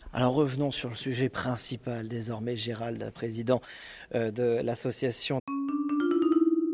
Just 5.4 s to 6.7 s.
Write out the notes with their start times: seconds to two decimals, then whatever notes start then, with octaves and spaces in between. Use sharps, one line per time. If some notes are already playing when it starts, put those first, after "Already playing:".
5.48 C#4
5.69 D4
5.89 D4
6.00 F4
6.11 E4
6.22 D#4
6.32 E4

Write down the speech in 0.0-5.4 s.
sûr. Alors revenons sur le sujet principal désormais, Gérald, président euh, de l'association